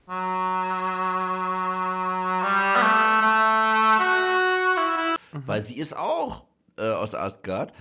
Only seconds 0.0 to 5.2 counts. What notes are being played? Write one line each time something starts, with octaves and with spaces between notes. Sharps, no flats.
F#3
G3
B3
A3
A3
F#4
E4
E4